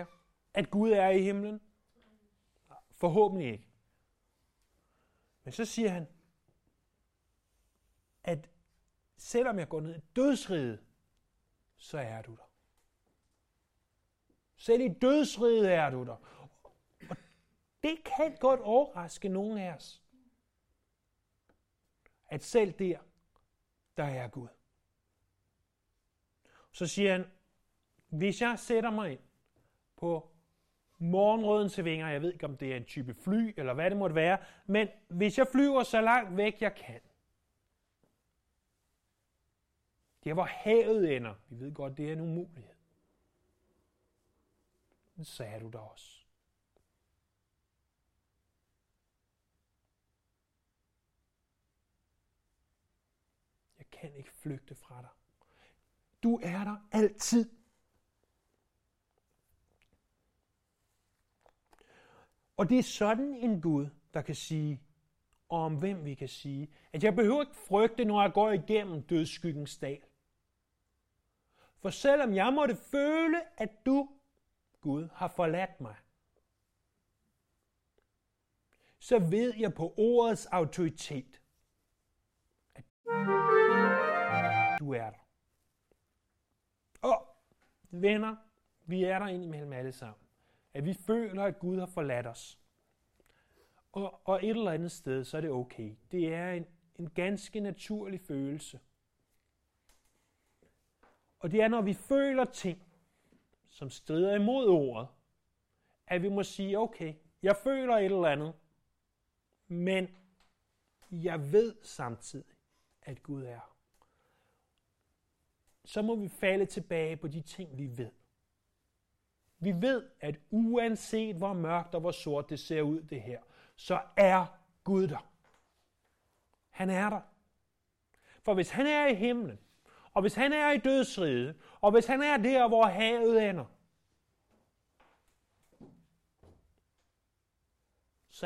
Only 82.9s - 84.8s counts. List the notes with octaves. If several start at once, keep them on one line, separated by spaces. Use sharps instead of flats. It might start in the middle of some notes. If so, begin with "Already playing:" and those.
D#3 G3 C4 A#4
G4
A4
D3 G3 A#3 A#4
C5
D#5
F5
A2 F3 A#3 G5
F5
G5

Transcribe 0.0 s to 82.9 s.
jer, at Gud er i himlen? Forhåbentlig ikke. Men så siger han, at selvom jeg går ned i dødsriget, så er du der. Selv i dødsriget er du der. Og det kan godt overraske nogen af os. At selv der, der er Gud. Så siger han, hvis jeg sætter mig ind på morgenrødens vinger, jeg ved ikke om det er en type fly eller hvad det måtte være, men hvis jeg flyver så langt væk jeg kan, det er hvor havet ender. Vi ved godt, det er en umulighed. Men så er du der også. Jeg kan ikke flygte fra dig. Du er der altid. Og det er sådan en Gud, der kan sige, og om hvem vi kan sige, at jeg behøver ikke frygte, når jeg går igennem dødsskyggens dal. For selvom jeg måtte føle, at du, Gud, har forladt mig, så ved jeg på ordets autoritet, at